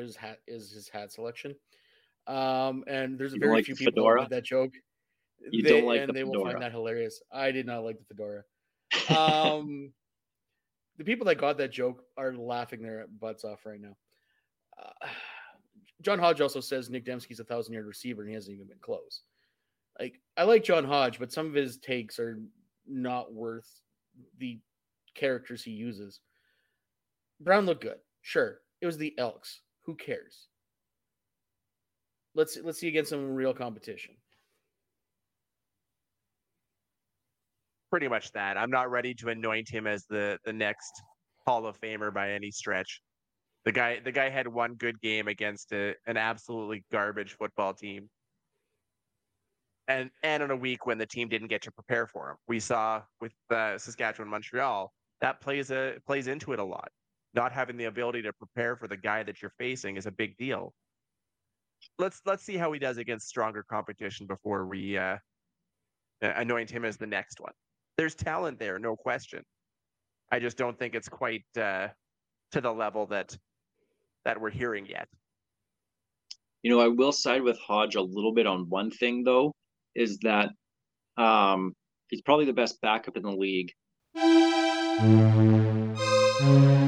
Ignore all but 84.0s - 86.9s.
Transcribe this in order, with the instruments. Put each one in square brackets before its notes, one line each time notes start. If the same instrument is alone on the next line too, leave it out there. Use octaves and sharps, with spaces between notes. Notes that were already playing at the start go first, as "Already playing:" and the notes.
[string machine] E4 G5
A2
C5 C6 D#6
C#3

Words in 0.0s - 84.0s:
as hat is his hat selection. Um, and there's very like few the people fedora? with that joke. You They- don't like and the they will find that hilarious. I did not like the fedora. Um, the people that got that joke are laughing their butts off right now. Uh, John Hodge also says Nick Demski's a thousand yard receiver and he hasn't even been close. Like I like John Hodge, but some of his takes are not worth the characters he uses. Brown looked good, sure. It was the Elks. Who cares? Let's let's see against some real competition. Pretty much that. I'm not ready to anoint him as the the next Hall of Famer by any stretch. The guy the guy had one good game against a, an absolutely garbage football team. And and on a week when the team didn't get to prepare for him. We saw with uh, Saskatchewan Montreal that plays a plays into it a lot. Not having the ability to prepare for the guy that you're facing is a big deal. let's let's see how he does against stronger competition before we uh, anoint him as the next one. There's talent there, no question. I just don't think it's quite uh, to the level that that we're hearing yet. You know, I will side with Hodge a little bit on one thing though, is that um, he's probably the best backup in the league,